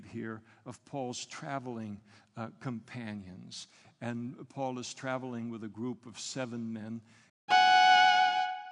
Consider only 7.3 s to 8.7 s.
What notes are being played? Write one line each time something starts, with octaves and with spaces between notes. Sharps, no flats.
F#5 G#5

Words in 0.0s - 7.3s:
here of Paul's traveling uh, companions. And Paul is traveling with a group of seven men,